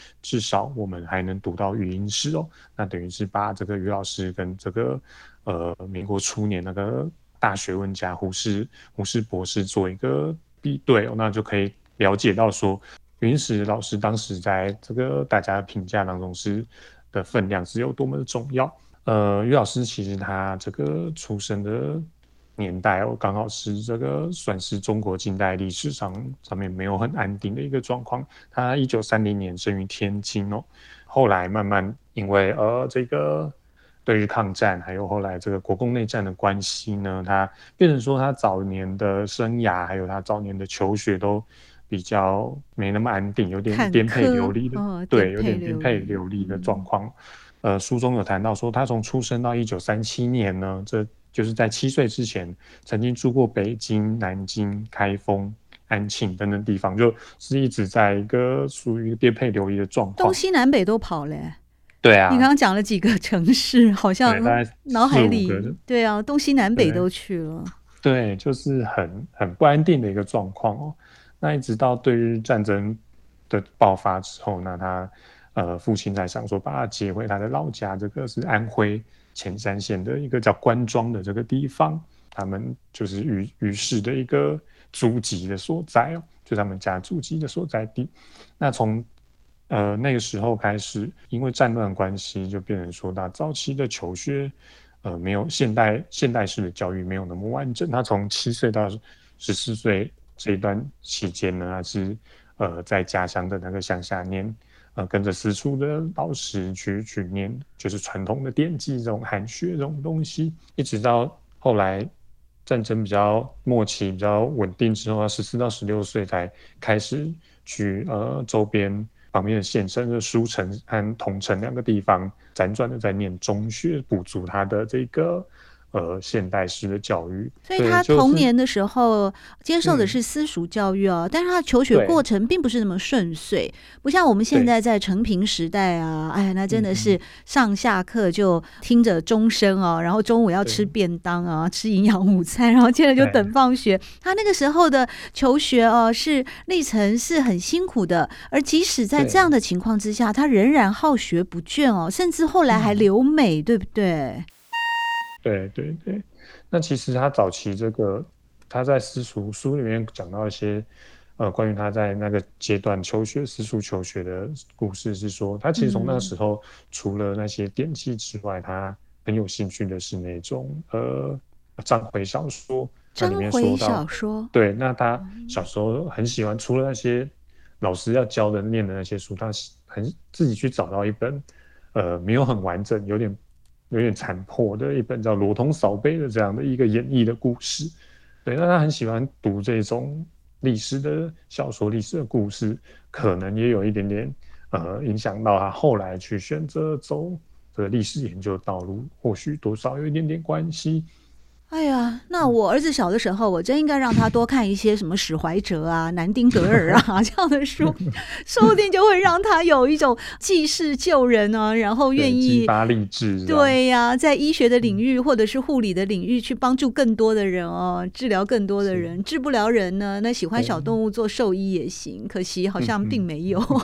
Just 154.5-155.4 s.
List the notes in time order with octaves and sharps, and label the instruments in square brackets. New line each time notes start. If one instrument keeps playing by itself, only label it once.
[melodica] A#5